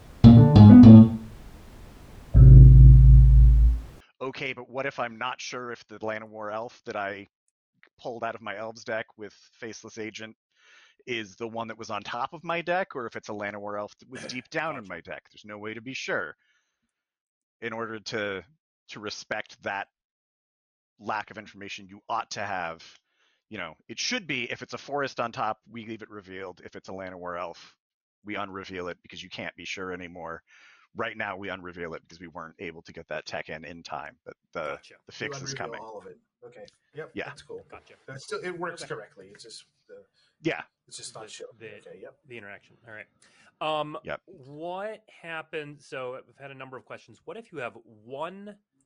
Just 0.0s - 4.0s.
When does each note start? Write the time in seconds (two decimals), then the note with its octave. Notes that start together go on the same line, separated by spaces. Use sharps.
0.24 A#2
0.37 D3
0.55 G#2
0.70 B3
0.83 A2
2.34 A1 C3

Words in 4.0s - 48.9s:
okay, but what if I'm not sure if the Llanowar Elf that I pulled out of my Elves deck with Faceless Agent is the one that was on top of my deck, or if it's a Llanowar Elf that was deep down in my deck. There's no way to be sure in order to to respect that lack of information, you ought to have, you know, it should be if it's a forest on top, we leave it revealed. If it's a land Llanowar elf, we unreveal it because you can't be sure anymore. Right now, we unreveal it because we weren't able to get that tech in in time, but the gotcha. the fix is coming. All of it. Okay. Yep. Yeah. That's cool. Gotcha. But still, it works okay. correctly. It's just the yeah. It's just not show. The, okay. Yep. The interaction. All right. Um, yep. What happened? So I've had a number of questions. What if you have one